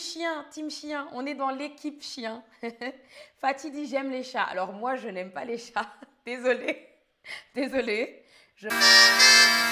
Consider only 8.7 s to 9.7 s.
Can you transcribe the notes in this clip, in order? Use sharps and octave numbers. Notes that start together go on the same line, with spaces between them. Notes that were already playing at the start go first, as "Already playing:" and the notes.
Already playing: A#3 E4 G4
A#4 D5
A4 C5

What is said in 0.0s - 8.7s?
chien, team chien, on est dans l'équipe chien. Fatih dit J'aime les chats. Alors, moi, je n'aime pas les chats. Désolée. Désolée. Je